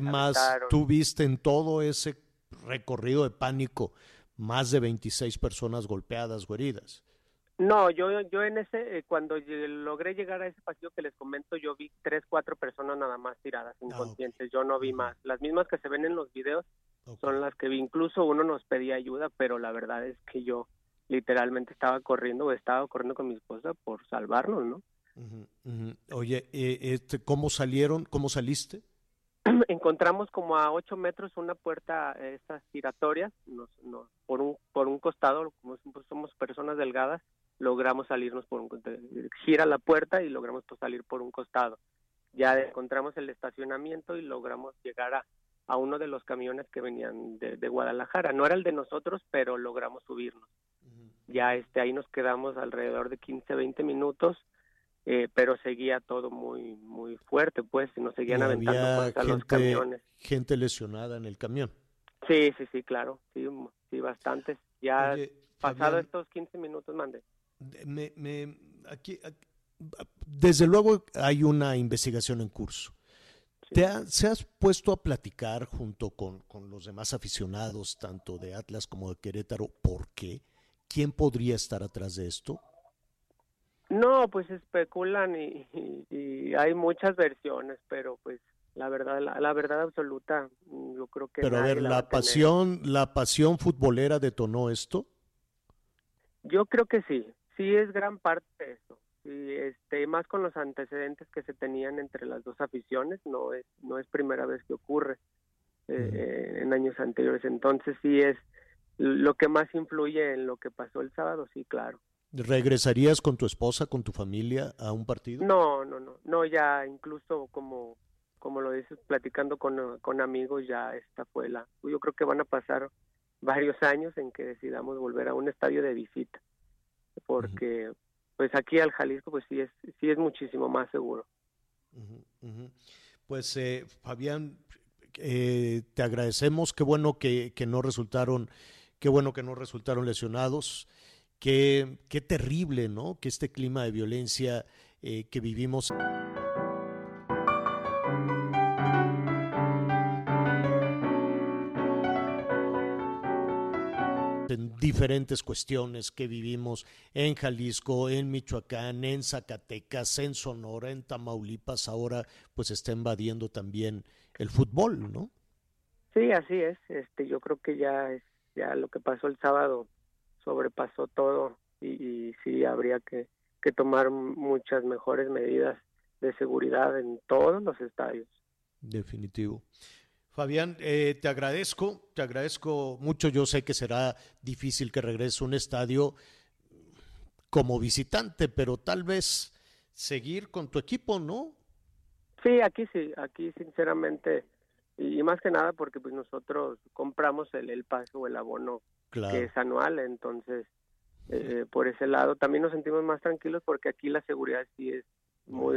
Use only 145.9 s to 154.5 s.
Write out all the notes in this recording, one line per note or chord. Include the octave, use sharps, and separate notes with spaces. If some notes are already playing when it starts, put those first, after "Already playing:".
Already playing: A2 E3 G3 B3
F#5 F#6
C#5 C#6
A2 E3 G3 B3
A2 E3 G3 B3 B4 B5
D5 D6
D5 D6
C#5 C#6
C#3 G3 D4 B4 B5
B4 B5
G4 G5
C#3 G3 D4 F#5
G5
F#4 F#5
E4 E5
C#3 G3 D4 A4
G4
C#3 G3 D4 A4
B3 B4
C#4 C#5
D4 D5
B2 F#3 A3 C#4
B2 F#3 A3 C#4
F#5
E5
D5
C#5
B2 F#3 A3 B3 C#4 B4
B3 B4
A4
B2 F#3 A3 C#4 G4
A4
E4 E5
G5
B2 F#3 C#4 F#4 F#5
A4 A5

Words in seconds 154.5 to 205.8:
en diferentes cuestiones, que vivimos en Jalisco, en Michoacán, en Zacatecas, en Sonora, en Tamaulipas, ahora pues está invadiendo también el fútbol, ¿no? Sí, así es. Este, yo creo que ya es ya lo que pasó el sábado sobrepasó todo y, y sí habría que, que tomar muchas mejores medidas de seguridad en todos los estadios. Definitivo. Fabián, eh, te agradezco, te agradezco mucho. Yo sé que será difícil que regrese a un estadio como visitante, pero tal vez seguir con tu equipo, ¿no? Sí, aquí sí, aquí sinceramente, y más que nada porque pues nosotros compramos el, el pase o el abono Claro. que es anual, entonces eh, por ese lado también nos sentimos más tranquilos porque aquí la seguridad sí es muy